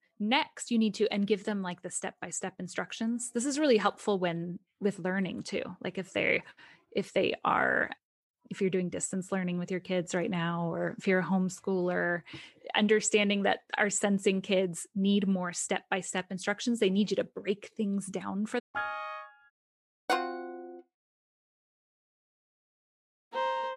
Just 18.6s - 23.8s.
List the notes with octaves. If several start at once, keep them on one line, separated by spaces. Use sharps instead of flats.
D#5 G#5 C#6 F6 G#6
C4 F4 F#4 F#5
C5 A#5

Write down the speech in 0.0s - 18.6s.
Next, you need to and give them like the step by step instructions. This is really helpful when with learning too. Like if they if they are if you're doing distance learning with your kids right now, or if you're a homeschooler, understanding that our sensing kids need more step by step instructions. They need you to break things down for